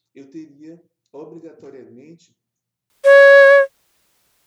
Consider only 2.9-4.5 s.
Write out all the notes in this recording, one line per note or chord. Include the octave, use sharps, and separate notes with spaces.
C#5